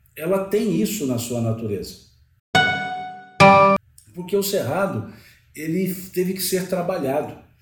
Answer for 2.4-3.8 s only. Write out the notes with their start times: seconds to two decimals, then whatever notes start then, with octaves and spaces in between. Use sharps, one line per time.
2.55 F#5
3.40 G3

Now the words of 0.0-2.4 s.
ela tem isso na sua natureza.